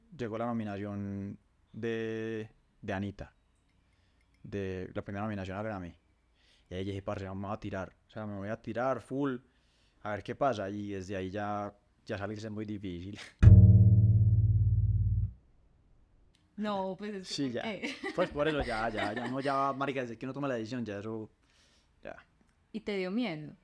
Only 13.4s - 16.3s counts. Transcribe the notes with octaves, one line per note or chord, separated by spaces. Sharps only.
A1 F#2